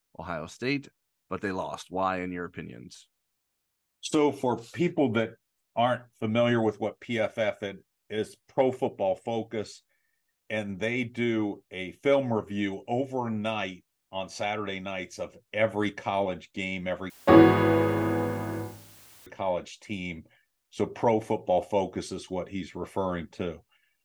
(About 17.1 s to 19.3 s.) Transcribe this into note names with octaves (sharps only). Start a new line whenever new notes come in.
G#1 E3 B3 F#4 G#4 C#5